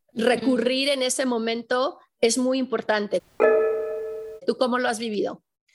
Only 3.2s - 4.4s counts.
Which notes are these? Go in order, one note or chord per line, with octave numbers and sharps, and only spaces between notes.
A4 A#4 D#5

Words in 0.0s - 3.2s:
recurrir en ese momento es muy importante.